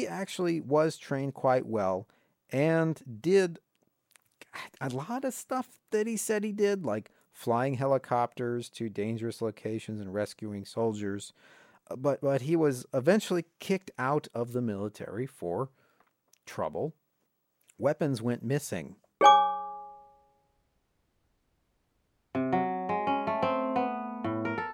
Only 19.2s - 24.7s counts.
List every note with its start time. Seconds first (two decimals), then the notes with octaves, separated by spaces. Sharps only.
19.21 G#4 C#5 G#5 D6
22.35 C3
22.53 F#3
22.89 G#3
23.07 C#4
23.27 A3
23.42 C4
23.76 B3
24.24 A2
24.45 A#4
24.58 A4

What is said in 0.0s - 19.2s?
actually was trained quite well and did a lot of stuff that he said he did, like flying helicopters to dangerous locations and rescuing soldiers. Uh, but but he was eventually kicked out of the military for trouble. Weapons went missing.